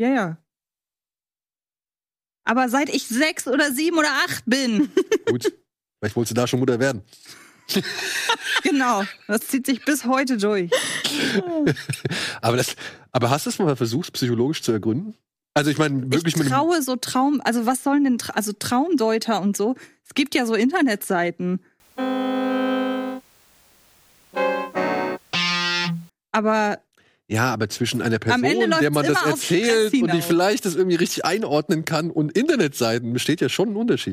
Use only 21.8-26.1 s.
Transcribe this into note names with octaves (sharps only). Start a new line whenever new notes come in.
G#3 B3 C4
F#3 G3 C#4 C5
F#2 B2 D3 F#3 A3 D#4
F3